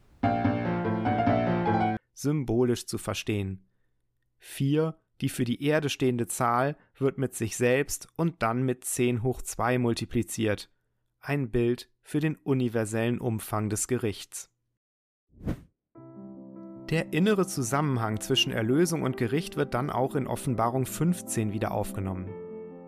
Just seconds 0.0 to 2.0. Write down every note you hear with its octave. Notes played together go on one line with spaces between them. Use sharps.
A#1 F5 G5
A#1
F3
A2
A#1 F#5
F5
A#1 E5 F#5
F3
A2 G#5
G5
F#5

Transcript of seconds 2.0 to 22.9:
symbolisch zu verstehen. Vier, die für die Erde stehende Zahl, wird mit sich selbst und dann mit 10 hoch 2 multipliziert. Ein Bild für den universellen Umfang des Gerichts. Der innere Zusammenhang zwischen Erlösung und Gericht wird dann auch in Offenbarung 15 wieder aufgenommen.